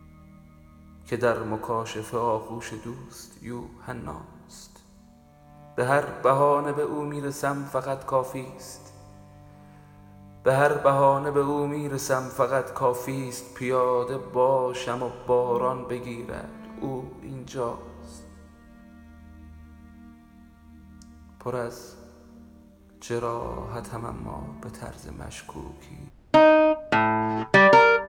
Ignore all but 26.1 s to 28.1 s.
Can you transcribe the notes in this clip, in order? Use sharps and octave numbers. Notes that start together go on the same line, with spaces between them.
D#4
A2
G3
A#4